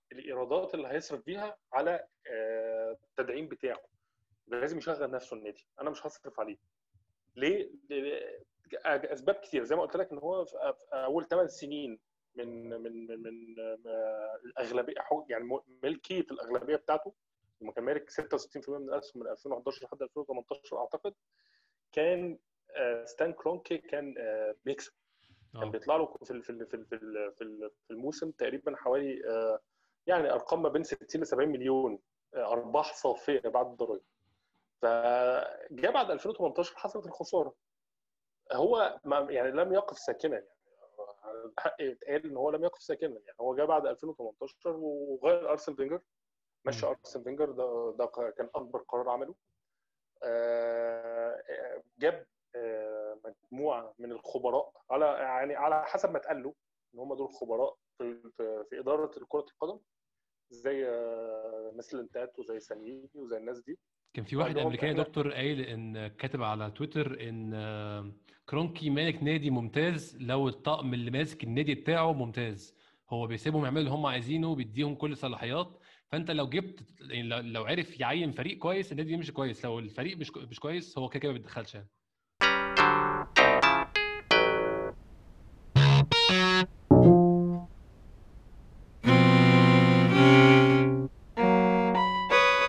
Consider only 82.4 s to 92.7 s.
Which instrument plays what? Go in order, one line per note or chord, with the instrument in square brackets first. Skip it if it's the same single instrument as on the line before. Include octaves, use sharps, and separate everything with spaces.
[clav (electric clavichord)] G3 C#4 B4 A#5
D3 F#3 G3 C5
C2 B2 C4 D#4 G4 A#5
C#3 F3 E4 A5
G#4
A1 F#3 B4 G5
[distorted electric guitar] C#2
A#4
F#3
[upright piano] B1
F3
[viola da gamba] B2 F3 C4
C3 C#4 G4
[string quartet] F#3 A#3
B5
B4 C#5 D#6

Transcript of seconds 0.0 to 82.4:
الإيرادات اللي هيصرف بيها على آه، التدعيم بتاعه. لازم يشغل نفسه النادي. أنا مش هصرف عليه. ليه؟ أسباب كتير زي ما قلت لك إن هو في أول 8 سنين من من من, من آه، الأغلبية يعني ملكية الأغلبية بتاعته لما كان مالك 66% من الاسهم من 2011 لحد 2018 أعتقد كان آه، ستان كرونكي كان آه، بيكسب. كان آه. بيطلع له في في في في في ال- في الموسم تقريبا حوالي آه، يعني أرقام ما بين 60 ل 70 مليون آه، أرباح صافية بعد الضرائب فجاء بعد 2018 حصلت الخسارة. هو ما يعني لم يقف ساكنا يعني الحق يتقال إن هو لم يقف ساكنا يعني هو جاء بعد 2018 وغير ارسن فينجر. مشى مم. أرسن فينجر ده ده كان أكبر قرار عمله. آه، جاب آه، مجموعة من الخبراء على يعني على حسب ما اتقال له إن هم دول خبراء في إدارة كره القدم زي آه، مسلنتات وزي سانيني وزي الناس دي. كان في واحد أمريكاني دكتور قايل إن كاتب على تويتر إن آه، كرونكي مالك نادي ممتاز لو الطقم اللي ماسك النادي بتاعه ممتاز. هو بيسيبهم يعملوا اللي هم عايزينه بيديهم كل الصلاحيات فانت لو جبت يعني لو عرف يعين فريق كويس النادي يمشي كويس. لو الفريق مش مش كويس هو كده كده ما بيتدخلش يعني.